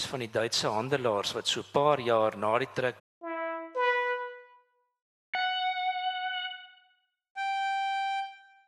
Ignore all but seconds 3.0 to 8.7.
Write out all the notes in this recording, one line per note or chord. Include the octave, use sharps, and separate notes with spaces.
E4
B4
F#5
G5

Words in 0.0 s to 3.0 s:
van die Duitse handelaars wat so 'n paar jaar na die trek